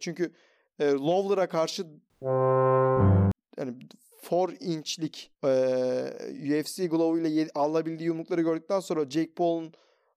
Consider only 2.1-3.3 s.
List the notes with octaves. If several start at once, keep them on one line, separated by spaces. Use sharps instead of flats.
C3
G2 D3 F3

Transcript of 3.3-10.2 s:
yani 4 inçlik e, UFC glove ile alabildiği yumrukları gördükten sonra Jake Paul'un